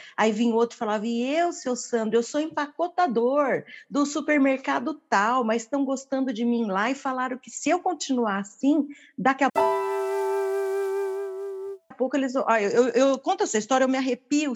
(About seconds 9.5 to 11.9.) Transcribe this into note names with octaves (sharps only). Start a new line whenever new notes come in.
G4 E5 A5 B5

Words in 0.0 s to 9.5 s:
Aí vinha outro e falava: E eu, seu Sandro, eu sou empacotador do supermercado tal, mas estão gostando de mim lá e falaram que se eu continuar assim, daqui a